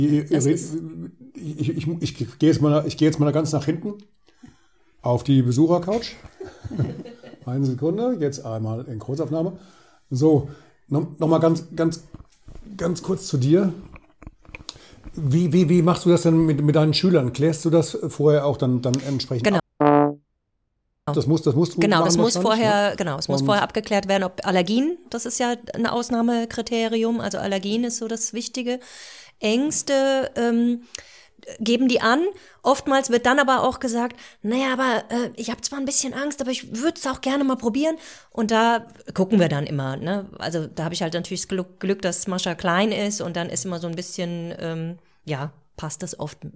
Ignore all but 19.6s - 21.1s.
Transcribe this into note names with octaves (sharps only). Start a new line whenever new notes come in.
D3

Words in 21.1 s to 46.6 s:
ab? Das muss, das musst du genau, das muss vorher, ne? genau, es muss vorher abgeklärt werden, ob Allergien, das ist ja ein Ausnahmekriterium, also Allergien ist so das Wichtige. Ängste ähm, geben die an. Oftmals wird dann aber auch gesagt, naja, aber äh, ich habe zwar ein bisschen Angst, aber ich würde es auch gerne mal probieren. Und da gucken wir dann immer. Ne? Also da habe ich halt natürlich das Glück, Glück, dass Mascha klein ist und dann ist immer so ein bisschen, ähm, ja, passt das oft